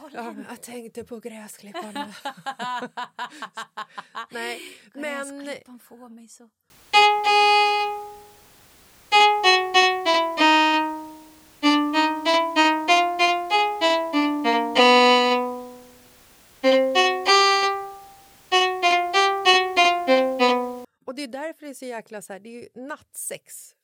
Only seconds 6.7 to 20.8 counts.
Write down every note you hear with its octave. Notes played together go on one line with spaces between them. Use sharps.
G#4
G#4
G#4
F#4
F#4
E4
D#4
D4
D#4
E4
D#4
F4
F4
G#4
E4
D4
A#3
B3
C4
F#4
G4
F#4
F4
G4
F#4
F4
C4
B3